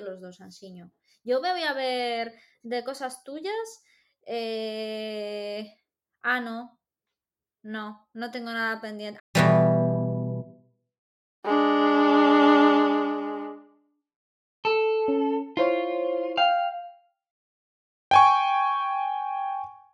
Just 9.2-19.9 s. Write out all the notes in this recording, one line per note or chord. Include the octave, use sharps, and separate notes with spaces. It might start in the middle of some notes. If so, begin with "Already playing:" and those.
B2 E3 G3
G#3 D4
A4
C#4
E4 F4 C5 C#5
F5 G5
G5 G#5 C#6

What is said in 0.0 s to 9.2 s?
los dos, Ansiño. Yo me voy a ver de cosas tuyas. Eh, Ah, no. No, no tengo nada pendiente.